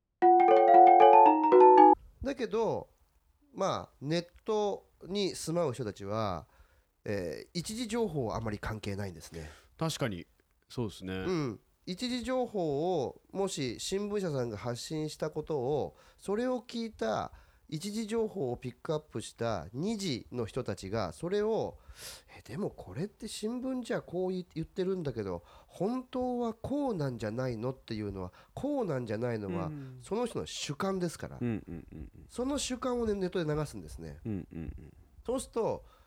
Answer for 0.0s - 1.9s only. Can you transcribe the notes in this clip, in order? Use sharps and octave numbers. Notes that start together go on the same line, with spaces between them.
F4 F#5
G5
A4 C#5
G5
F5
F4 F#5
G5
A4 C#5 G#5
A5
D#4 A#5
A#5
F#4 B4
A5
D#4 G#5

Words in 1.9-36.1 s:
だけどまあネットに住まう人たちは、えー一次情報はあまり関係ないんですね。確かに。そうですね。うん。一次情報をもし新聞社さんが発信したことをそれを聞いた一次情報をピックアップした二次の人たちがそれをえでもこれって新聞じゃこう言言ってるんだけど本当はこうなんじゃないのっていうのはこうなんじゃないのはその人の主観ですから。その主観を、ね、ネットで流すんですね。そうすると